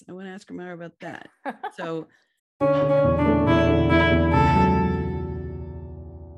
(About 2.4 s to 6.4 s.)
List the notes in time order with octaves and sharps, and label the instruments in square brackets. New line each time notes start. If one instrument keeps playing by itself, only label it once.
[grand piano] D3 [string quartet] C#4
[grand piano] D3
[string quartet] C#4
[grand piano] E2
[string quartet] D4
[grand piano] A3
[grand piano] E2 [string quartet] E4
[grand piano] D3
[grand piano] E2 [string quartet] E4
[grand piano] E2
[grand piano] C#2 [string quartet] A4
[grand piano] F#3